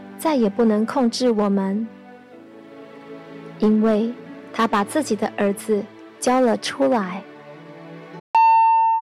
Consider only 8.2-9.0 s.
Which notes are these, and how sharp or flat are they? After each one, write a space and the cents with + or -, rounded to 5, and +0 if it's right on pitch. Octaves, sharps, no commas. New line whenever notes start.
A5 +40